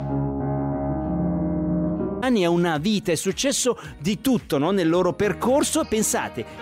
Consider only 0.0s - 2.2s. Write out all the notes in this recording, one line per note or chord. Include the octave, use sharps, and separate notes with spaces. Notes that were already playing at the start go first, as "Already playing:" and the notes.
Already playing: C#2
C#3
C#3
C#2
C#3
C#2
D#3
F2
F2
D#3
D#3
F2
G#2
G3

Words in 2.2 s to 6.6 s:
anni è una vita, è successo di tutto no? nel loro percorso. Pensate,